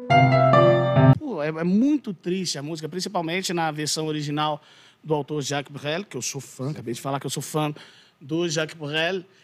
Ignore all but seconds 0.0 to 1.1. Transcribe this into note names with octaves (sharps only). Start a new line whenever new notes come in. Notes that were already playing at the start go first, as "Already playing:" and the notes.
Already playing: B3
C3 F5
E5
F3 D5
C3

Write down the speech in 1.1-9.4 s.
Pô, é, é muito triste a música, principalmente na versão original do autor Jacques Brel, que eu sou fã, acabei de falar que eu sou fã do Jacques Brel.